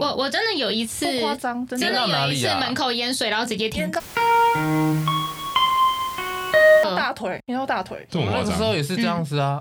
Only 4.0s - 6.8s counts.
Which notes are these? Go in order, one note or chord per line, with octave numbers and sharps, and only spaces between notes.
A#4
D#3
C#6
C6
F#4
D#5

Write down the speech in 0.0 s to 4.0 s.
我我真的有一次不夸张，真的有一次门口淹水，然后直接停课。